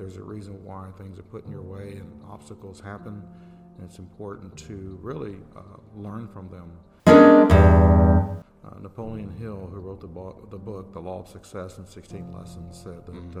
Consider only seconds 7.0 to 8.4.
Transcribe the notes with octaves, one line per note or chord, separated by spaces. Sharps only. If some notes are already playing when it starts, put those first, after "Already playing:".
G#3 B3 C#4 D4 F#4 A#4
E2 G2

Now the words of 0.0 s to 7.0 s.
there's a reason why things are put in your way and obstacles happen and it's important to really uh, learn from them.